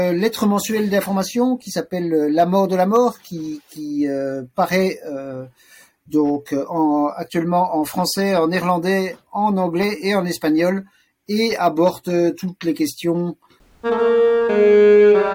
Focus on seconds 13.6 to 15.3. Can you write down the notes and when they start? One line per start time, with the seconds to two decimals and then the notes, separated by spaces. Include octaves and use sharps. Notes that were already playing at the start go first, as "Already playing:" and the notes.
13.84 A#3
13.91 A3
13.98 A#3
14.49 G#3
15.14 G3